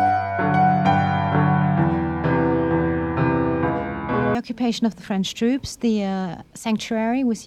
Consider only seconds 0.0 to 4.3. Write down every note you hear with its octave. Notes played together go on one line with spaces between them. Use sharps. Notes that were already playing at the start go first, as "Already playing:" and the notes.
Already playing: G2 F#5
D3 F#3
F#5
G2 G5
D3 F#3
E2
C3 E3
E2
C3 E3
C#2
B2 G#3